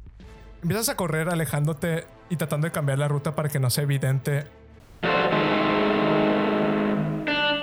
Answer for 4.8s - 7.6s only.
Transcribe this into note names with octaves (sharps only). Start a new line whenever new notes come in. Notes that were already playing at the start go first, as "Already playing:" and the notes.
F3 G3 F#4 A4 C5
D#3 G#3 A3
D4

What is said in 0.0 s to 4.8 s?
Empiezas a correr alejándote y tratando de cambiar la ruta para que no sea evidente